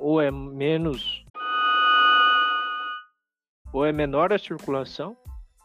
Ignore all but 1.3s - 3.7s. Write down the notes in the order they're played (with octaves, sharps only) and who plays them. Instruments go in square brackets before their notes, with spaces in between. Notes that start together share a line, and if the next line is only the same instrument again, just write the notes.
[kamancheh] D#6 F#6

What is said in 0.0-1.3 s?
ou é menos